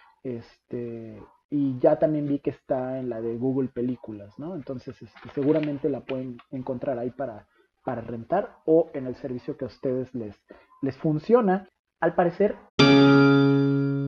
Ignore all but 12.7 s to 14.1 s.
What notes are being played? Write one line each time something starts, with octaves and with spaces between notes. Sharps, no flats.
C#3 D6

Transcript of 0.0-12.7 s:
este, y ya también vi que está en la de Google Películas, ¿no? Entonces, este, seguramente la pueden encontrar ahí para, para rentar o en el servicio que a ustedes les, les funciona. Al parecer